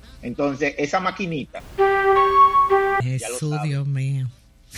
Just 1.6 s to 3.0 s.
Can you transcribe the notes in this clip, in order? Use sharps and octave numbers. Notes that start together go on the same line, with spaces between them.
G4
C#6
G4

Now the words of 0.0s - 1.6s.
Entonces, esa maquinita.